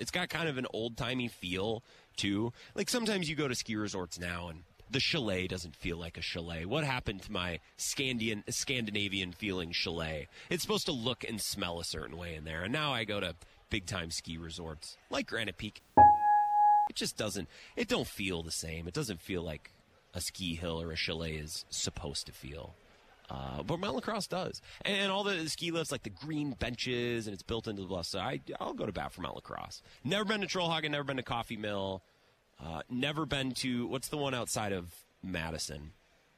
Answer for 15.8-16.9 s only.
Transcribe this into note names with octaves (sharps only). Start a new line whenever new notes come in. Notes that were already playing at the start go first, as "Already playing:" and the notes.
G#5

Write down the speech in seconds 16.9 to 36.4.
It just doesn't, it don't feel the same. It doesn't feel like a ski hill or a chalet is supposed to feel. Uh, but Mount La Crosse does. And all the ski lifts, like the green benches, and it's built into the bluff. So I, I'll go to bat for Mount La Crosse. Never been to Trollhaugen, never been to Coffee Mill, uh, never been to, what's the one outside of Madison.